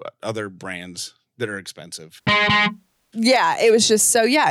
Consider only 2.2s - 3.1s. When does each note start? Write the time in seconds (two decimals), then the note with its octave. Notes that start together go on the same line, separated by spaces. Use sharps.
2.28 G#3
2.50 G#3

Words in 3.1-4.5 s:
Yeah, it was just so yeah.